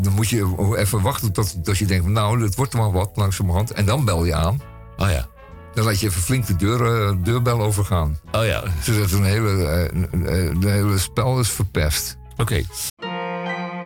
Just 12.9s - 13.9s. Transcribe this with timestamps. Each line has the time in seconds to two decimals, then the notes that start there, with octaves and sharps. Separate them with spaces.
13.02 F3 A#4
13.46 G5 B6